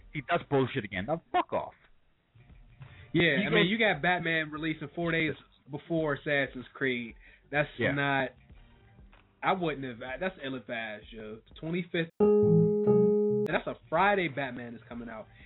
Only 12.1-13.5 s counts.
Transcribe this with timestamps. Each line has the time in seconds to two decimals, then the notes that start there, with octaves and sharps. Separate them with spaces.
12.20 G#3 G#4
12.43 A2 E3
12.87 C3 F#3 G#3 G#4
13.31 C3